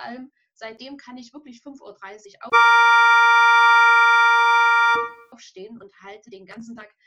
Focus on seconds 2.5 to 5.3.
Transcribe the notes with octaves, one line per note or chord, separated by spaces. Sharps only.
A#4 D6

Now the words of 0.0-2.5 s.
allem seitdem kann ich wirklich 5.30 Uhr